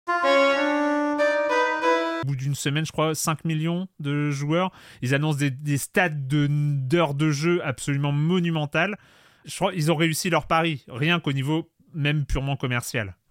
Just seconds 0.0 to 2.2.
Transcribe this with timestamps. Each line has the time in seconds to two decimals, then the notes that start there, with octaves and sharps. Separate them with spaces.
0.08 F4
0.24 C#4 C#5
0.56 D4
1.18 D#4 D5
1.50 D#4 B4
1.82 E4 B4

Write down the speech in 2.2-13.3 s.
bout d'une semaine, je crois, 5 millions de joueurs. Ils annoncent des, des stats de- d'heures de jeu absolument monumentales. Je crois qu'ils ont réussi leur pari, rien qu'au niveau même purement commercial.